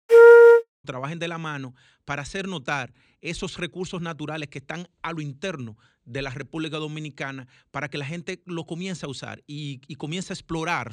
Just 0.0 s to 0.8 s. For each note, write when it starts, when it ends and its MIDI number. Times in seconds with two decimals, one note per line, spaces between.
0.11 0.54 70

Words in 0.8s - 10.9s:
trabajen de la mano para hacer notar esos recursos naturales que están a lo interno de la República Dominicana para que la gente lo comience a usar y, comience a explorar